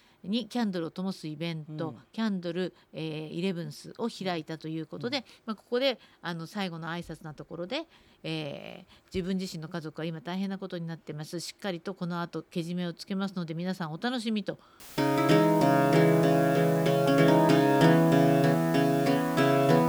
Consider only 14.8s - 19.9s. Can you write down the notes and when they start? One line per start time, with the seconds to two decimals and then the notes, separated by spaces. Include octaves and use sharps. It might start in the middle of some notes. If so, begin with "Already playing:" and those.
14.98 C#3 D#4
15.18 E4
15.29 E3 G#3 D#4
15.61 C#3
15.93 E3 G#3
16.23 C#3
16.55 E3 G#3
16.86 C#3 C#4
17.07 C#4
17.18 E3 G#3
17.28 D#4
17.49 C#3 D#4
17.81 E3 B3 C#4
18.12 C#3
18.44 E3 B3
18.74 C#3 C#4
19.06 E3 B3 C#4
19.37 C#3 E4
19.69 E3 B3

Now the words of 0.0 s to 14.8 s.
にキャンドルを灯すイベント、うん、キャンドル、えー、イレブンスを開いたということで、うん、まあ、ここであの最後の挨拶なところで、えー、自分自身の家族は今大変なことになってます。しっかりとこの後けじめをつけますので皆さんお楽しみと